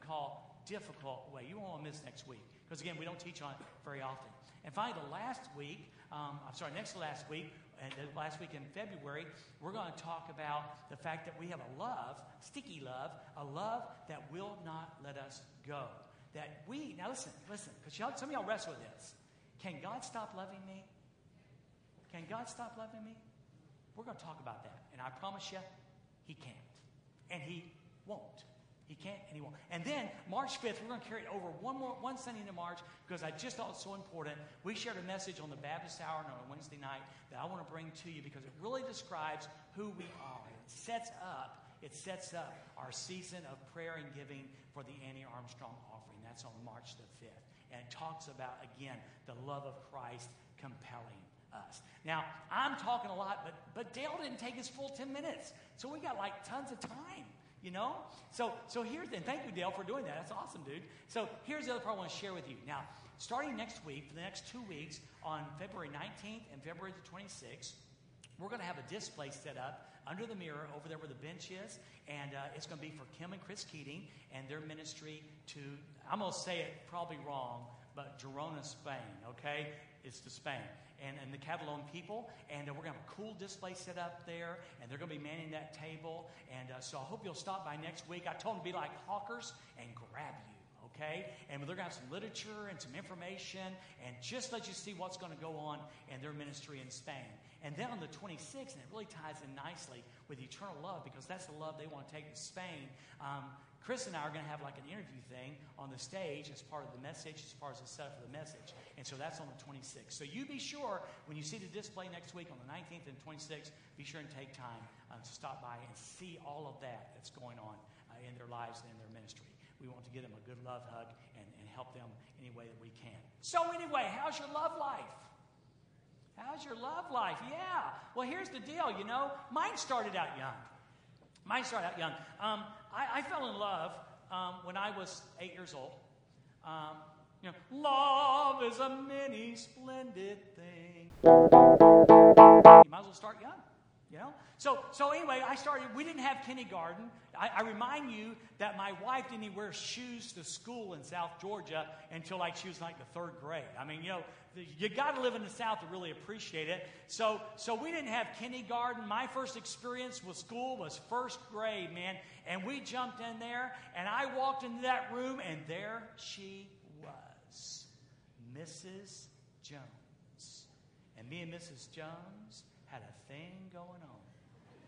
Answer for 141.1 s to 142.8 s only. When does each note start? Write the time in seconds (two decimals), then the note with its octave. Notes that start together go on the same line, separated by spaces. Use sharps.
141.24 C3 E3 B3
141.52 C3 E3 B3
141.80 E3 A3 E4
142.09 E3 A3 E4
142.37 E3 A3 E4
142.65 E3 A3 E4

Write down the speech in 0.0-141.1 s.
call difficult way. You won't miss next week because, again, we don't teach on it very often. And finally, the last week, um, I'm sorry, next to last week, and the last week in February, we're going to talk about the fact that we have a love, sticky love, a love that will not let us go. That we, now listen, listen, because some of y'all wrestle with this. Can God stop loving me? Can God stop loving me? We're going to talk about that. And I promise you, He can't. And He won't. He can't and he won't. And then March 5th, we're going to carry it over one more one Sunday into March because I just thought it's so important. We shared a message on the Baptist Hour on a Wednesday night that I want to bring to you because it really describes who we are. It sets up it sets up our season of prayer and giving for the Annie Armstrong offering. That's on March the 5th. And talks about, again, the love of Christ compelling us. Now, I'm talking a lot, but, but Dale didn't take his full 10 minutes. So we got like tons of time, you know? So, so here's, and thank you, Dale, for doing that. That's awesome, dude. So here's the other part I want to share with you. Now, starting next week, for the next two weeks, on February 19th and February the 26th, we're going to have a display set up under the mirror over there where the bench is. And uh, it's going to be for Kim and Chris Keating and their ministry to, I'm going to say it probably wrong, but Girona, Spain, okay? It's to Spain. And, and the Catalan people. And uh, we're going to have a cool display set up there. And they're going to be manning that table. And uh, so I hope you'll stop by next week. I told them to be like hawkers and grab you okay? And they're going to have some literature and some information and just let you see what's going to go on in their ministry in Spain. And then on the 26th, and it really ties in nicely with eternal love because that's the love they want to take to Spain. Um, Chris and I are going to have like an interview thing on the stage as part of the message, as far as the setup of the message. And so that's on the 26th. So you be sure when you see the display next week on the 19th and 26th, be sure and take time um, to stop by and see all of that that's going on uh, in their lives and in their ministry. We want to give them a good love hug and, and help them any way that we can. So, anyway, how's your love life? How's your love life? Yeah. Well, here's the deal, you know, mine started out young. Mine started out young. Um, I, I, fell in love um, when I was eight years old. Um, you know, love is a many splendid thing.